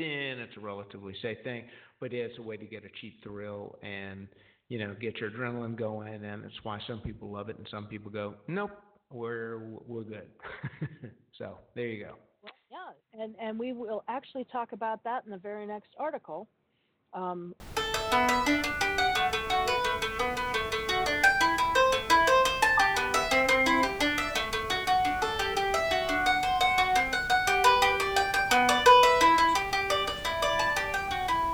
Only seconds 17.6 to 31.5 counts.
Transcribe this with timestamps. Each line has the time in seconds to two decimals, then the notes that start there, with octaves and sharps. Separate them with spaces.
17.77 A4
17.94 E5
18.12 B3
18.29 E5
18.46 D4
18.64 D4
18.81 G4
18.98 F#5
19.15 A3
19.33 A3
19.50 F#4
19.68 B4
19.85 A3
20.02 A3
20.19 B3
20.37 B3
20.54 A3
20.72 A3
20.89 F#4
21.06 D4
21.24 G5
21.41 E4
21.58 E4
21.75 C5
21.92 A3
22.10 E4
22.27 C5
22.45 C5
22.62 A5
22.79 G4
22.97 B3
23.14 E5
23.31 C4
23.49 C4
23.66 E4
23.83 G4
24.01 D4
24.18 E5
24.35 A3
24.53 A3
24.70 F#4
24.87 F#4
25.05 D4
25.22 A4
25.39 G4
25.57 G4
25.74 E5
25.91 F#4
26.09 D4
26.26 F#5
26.43 C5
26.61 F#5
26.78 F#4
26.96 C4
27.13 F#5
27.30 F#5
27.47 G4
27.64 B4
27.82 G4
28.00 D5
28.16 G5
28.34 G5
28.51 B3
28.69 D5
28.86 B4
29.03 E5
29.21 E4
29.38 E4
29.55 G4
29.73 G4
29.90 D5
30.07 D5
30.25 E4
30.42 D5
30.59 A5
30.76 G4
30.94 G5
31.11 F#4
31.28 E4